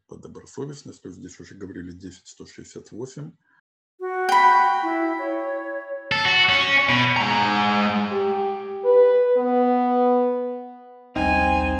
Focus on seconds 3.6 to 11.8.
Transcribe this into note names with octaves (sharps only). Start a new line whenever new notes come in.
F#4
G5 B5
E4
C#5
A4
F#4
C#4
B2
G#3 A#5
G4
B4
B3
A#1 D#2 G3 C4 D#4 G#5